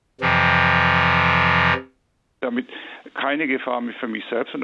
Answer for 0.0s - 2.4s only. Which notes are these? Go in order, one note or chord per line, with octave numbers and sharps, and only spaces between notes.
F2 C3 E3 F3